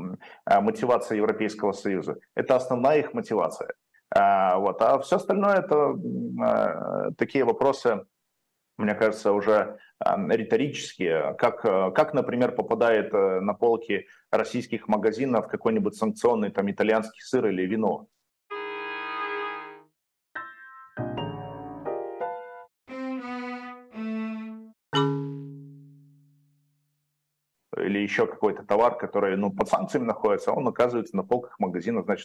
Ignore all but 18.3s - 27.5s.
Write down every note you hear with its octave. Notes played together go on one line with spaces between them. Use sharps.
D#3 E4 G#4
C6 E6 G6 A6 A#6
C2 A#2 D4 D#5 G6
A1 D3 G#4 A#5 F7
F4 G4 G#4 A#4 D5 D#5
B4 F5 A5
C4
B3
A3
D3 C#4 G#4 B5 D6